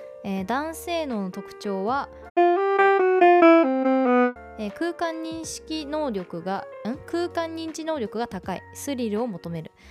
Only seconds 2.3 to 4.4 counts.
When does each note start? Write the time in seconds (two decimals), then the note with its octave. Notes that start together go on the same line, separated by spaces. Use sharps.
2.37 F4
2.57 G4
2.79 G4
2.99 F#4
3.21 F4
3.42 E4
3.63 C4
3.84 C4
4.06 B3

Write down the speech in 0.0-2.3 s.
えー男性脳の特徴は、